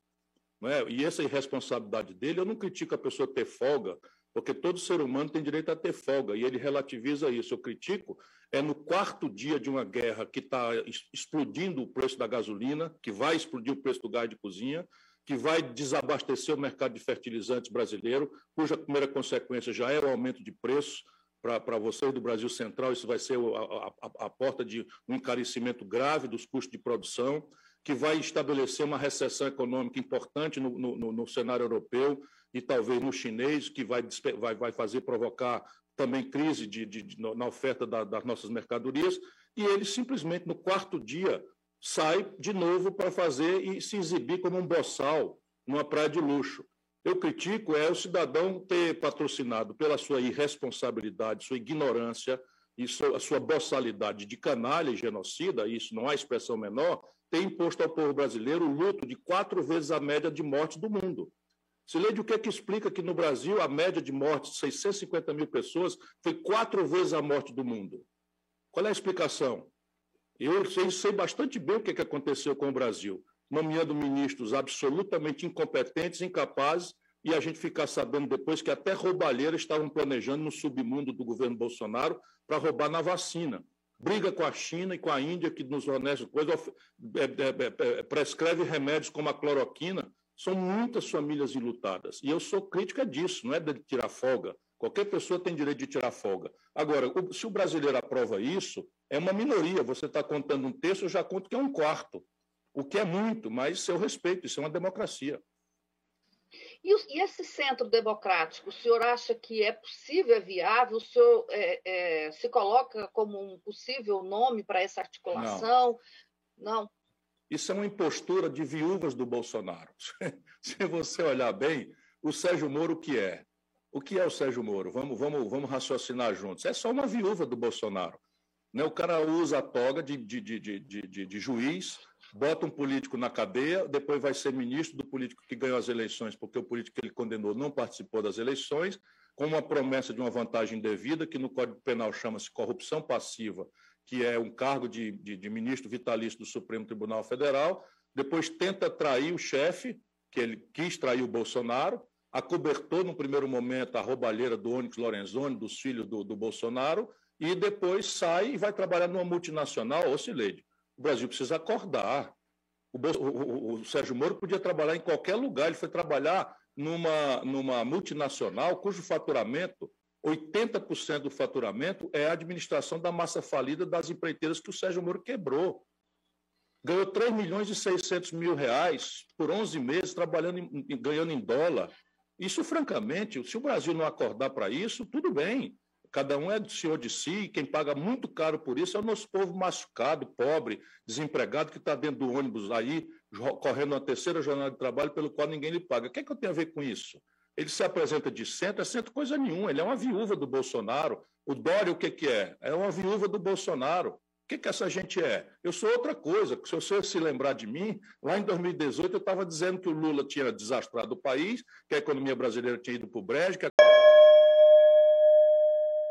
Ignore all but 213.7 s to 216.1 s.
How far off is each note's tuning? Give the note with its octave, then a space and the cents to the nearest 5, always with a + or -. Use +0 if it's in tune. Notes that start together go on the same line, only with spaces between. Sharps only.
D#5 -35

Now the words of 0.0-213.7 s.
Não é? E essa irresponsabilidade dele, eu não critico a pessoa ter folga porque todo ser humano tem direito a ter folga, e ele relativiza isso. Eu critico é no quarto dia de uma guerra que está explodindo o preço da gasolina, que vai explodir o preço do gás de cozinha, que vai desabastecer o mercado de fertilizantes brasileiro, cuja primeira consequência já é o aumento de preços para vocês do Brasil Central, isso vai ser a, a, a porta de um encarecimento grave dos custos de produção que vai estabelecer uma recessão econômica importante no, no, no cenário europeu e talvez no chinês, que vai, vai, vai fazer provocar também crise de, de, de na oferta da, das nossas mercadorias, e ele simplesmente, no quarto dia, sai de novo para fazer e se exibir como um boçal numa praia de luxo. Eu critico é o cidadão ter patrocinado pela sua irresponsabilidade, sua ignorância, e a sua boçalidade de canalha e genocida, isso não há expressão menor, tem imposto ao povo brasileiro o luto de quatro vezes a média de mortes do mundo. Sileide, o que é que explica que no Brasil a média de mortes, 650 mil pessoas, foi quatro vezes a morte do mundo? Qual é a explicação? Eu sei, sei bastante bem o que, é que aconteceu com o Brasil, nomeando ministros absolutamente incompetentes, incapazes, e a gente ficar sabendo depois que até roubalheiras estavam planejando no submundo do governo Bolsonaro para roubar na vacina. Briga com a China e com a Índia, que nos fornece coisa, é, é, é, prescreve remédios como a cloroquina. São muitas famílias enlutadas. E eu sou crítica disso, não é de tirar folga. Qualquer pessoa tem direito de tirar folga. Agora, se o brasileiro aprova isso, é uma minoria. Você está contando um terço, eu já conto que é um quarto. O que é muito, mas eu respeito, isso é uma democracia. E, e, esse centro democrático, o senhor acha que é possível, é viável? O senhor é, é, se coloca como um possível nome para essa articulação? Não. Não. Isso é uma impostura de viúvas do Bolsonaro. se você olhar bem, o Sérgio Moro o que é? O que é o Sérgio Moro? Vamos, vamos, vamos raciocinar juntos. É só uma viúva do Bolsonaro. Né? O cara usa a toga de, de, de, de, de, de juiz, bota um político na cadeia, depois vai ser ministro do político que ganhou as eleições, porque o político que ele condenou não participou das eleições, com uma promessa de uma vantagem devida, que no Código Penal chama-se corrupção passiva, que é um cargo de, de, de, ministro vitalício do Supremo Tribunal Federal, depois tenta trair o chefe, que ele quis trair o Bolsonaro, acobertou no primeiro momento a roubalheira do Onyx Lorenzoni, dos filhos do, do Bolsonaro, e depois sai e vai trabalhar numa multinacional, ou Cileide, o Brasil precisa acordar. O, o, o, Sérgio Moro podia trabalhar em qualquer lugar, ele foi trabalhar numa, numa multinacional cujo faturamento, 80% do faturamento é a administração da massa falida das empreiteiras que o Sérgio Moro quebrou. ganhou 3 milhões e 600 mil reais por 11 meses, trabalhando, em, ganhando em dólar. Isso, francamente, se o Brasil não acordar para isso, tudo bem. Cada um é do senhor de si, e quem paga muito caro por isso é o nosso povo machucado, pobre, desempregado, que está dentro do ônibus aí, correndo uma terceira jornada de trabalho pelo qual ninguém lhe paga. O que, é que eu tenho a ver com isso? Ele se apresenta de centro, é centro coisa nenhuma, ele é uma viúva do Bolsonaro. O Dória, o que, que é? É uma viúva do Bolsonaro. O que, que essa gente é? Eu sou outra coisa. Se você se lembrar de mim, lá em 2018 eu estava dizendo que o Lula tinha desastrado o país, que a economia brasileira tinha ido para o brejo, que a